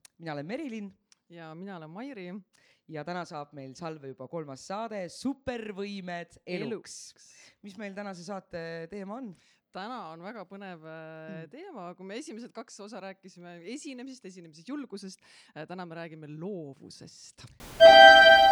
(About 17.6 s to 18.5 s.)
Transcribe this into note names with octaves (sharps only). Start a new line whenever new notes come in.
E5 G5 G6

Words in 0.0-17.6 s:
mina olen Merilin ja mina olen Mairi. ja täna saab meil salve juba kolmas saade Supervõimed eluks, eluks.. mis meil tänase saate teema on? Täna on väga põnev mm. teema, kui me esimesed kaks osa rääkisime esinemisest, esinemise julgusest, äh, täna me räägime loovusest.